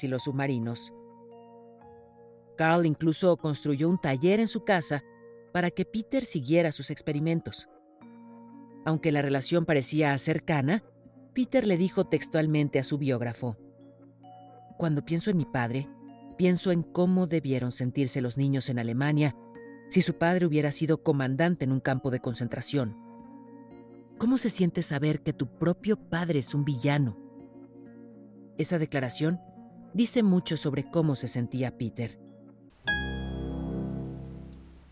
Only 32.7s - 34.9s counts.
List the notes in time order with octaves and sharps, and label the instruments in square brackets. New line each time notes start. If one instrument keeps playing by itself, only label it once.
[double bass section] C2 E3 [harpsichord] G#5